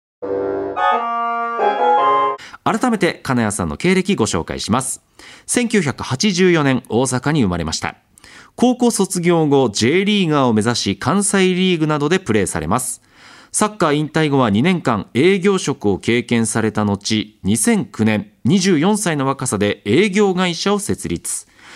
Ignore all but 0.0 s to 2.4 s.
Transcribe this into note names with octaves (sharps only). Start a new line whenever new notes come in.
C#2 G2
C#5 F#5 G#5 A5 C#6 D#6
A#3
G#3 C4 C#4 G4 F5 G#5
B3 F4 A4 B4 G#5
A#2 C#3 G#4 A#4 C5 C6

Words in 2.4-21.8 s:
改めて金谷さんの経歴ご紹介します。1984年大阪に生まれました。高校卒業後 J リーガーを目指し関西リーグなどでプレーされます。サッカー引退後は2年間営業職を経験された後 2009年24歳の若さで営業会社を設立。